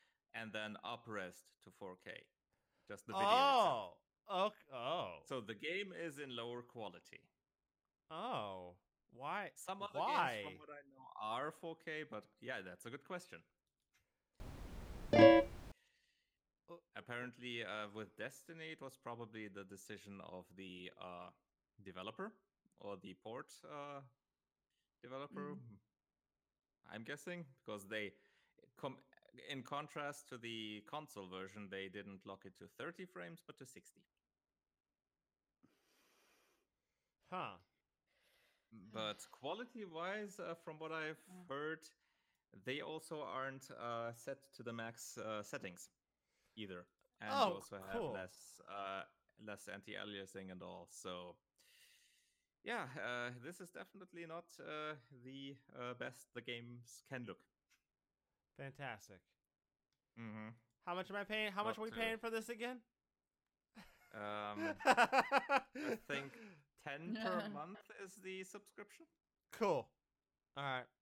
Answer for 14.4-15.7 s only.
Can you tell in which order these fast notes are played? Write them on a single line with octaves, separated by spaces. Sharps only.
D5 F5 E4 C#5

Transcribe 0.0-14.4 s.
and then uprest to 4K. Just the video. itself. oh, okay. Oh, So the game is in lower quality. oh, why? Some other why? games, from what I know, are 4K, but yeah, that's a good question.